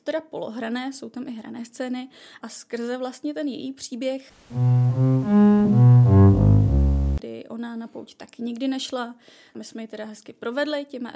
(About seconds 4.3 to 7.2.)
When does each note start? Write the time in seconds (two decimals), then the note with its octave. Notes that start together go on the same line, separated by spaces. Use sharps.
4.51 B2
4.93 C3
5.27 G#3
5.70 B2
6.09 G2
6.37 G#1
6.70 C#2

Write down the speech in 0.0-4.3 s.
teda polohrané, jsou tam i hrané scény a skrze vlastně ten její příběh,